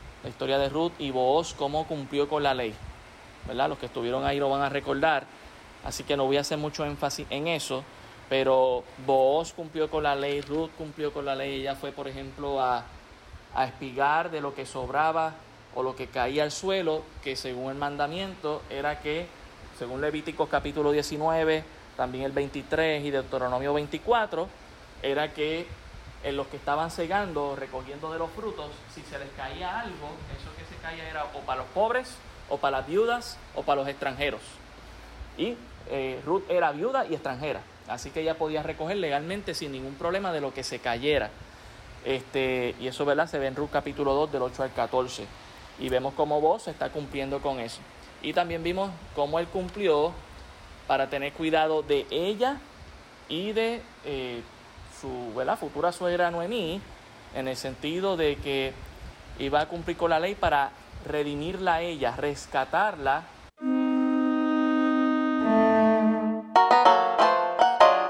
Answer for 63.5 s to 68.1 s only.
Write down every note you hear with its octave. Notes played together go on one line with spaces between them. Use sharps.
C4 D#4
A3
F#4 A#4
B3 A#5
F#3 A#3 A4
F3 A3 B4 C5 A5
A#3 F#5
F#3 D4 F4 G#4 D#5